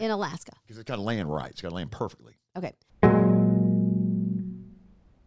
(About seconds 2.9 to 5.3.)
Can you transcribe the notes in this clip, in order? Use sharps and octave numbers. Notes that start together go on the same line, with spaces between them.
A#2 F#3 G#3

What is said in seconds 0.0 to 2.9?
in Alaska. Because it's got to land right. It's got to land perfectly. Okay,